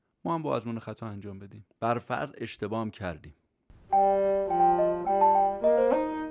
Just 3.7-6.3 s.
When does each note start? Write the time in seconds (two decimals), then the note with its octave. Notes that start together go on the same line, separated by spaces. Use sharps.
3.93 G3 G5
4.50 F3 G5
4.60 G5
4.78 D#5
5.07 G3 G5
5.21 A5
5.35 G5
5.63 A#3 D#5
5.78 C5
5.92 D#4